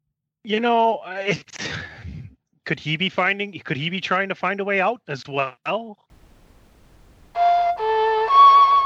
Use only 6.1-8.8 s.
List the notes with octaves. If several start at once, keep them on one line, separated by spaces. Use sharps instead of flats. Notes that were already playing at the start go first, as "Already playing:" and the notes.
F5
A4
C#6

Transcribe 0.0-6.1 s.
You know, could he be finding could he be trying to find a way out as well?